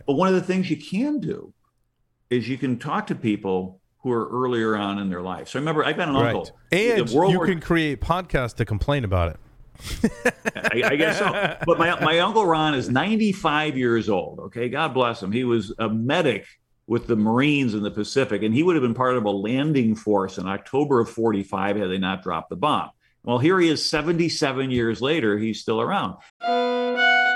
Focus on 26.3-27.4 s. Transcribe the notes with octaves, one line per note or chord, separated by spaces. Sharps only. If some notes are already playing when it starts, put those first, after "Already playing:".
B3 F5
F5 F#5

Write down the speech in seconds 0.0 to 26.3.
But one of the things you can do is you can talk to people who are earlier on in their life. So remember, I've got an right. uncle. And you War can create podcasts to complain about it. I, I, guess so. But my, my uncle Ron is 95 years old. Okay. God bless him. He was a medic with the Marines in the Pacific, and he would have been part of a landing force in October of 45 had they not dropped the bomb. Well, here he is 77 years later, he's still around.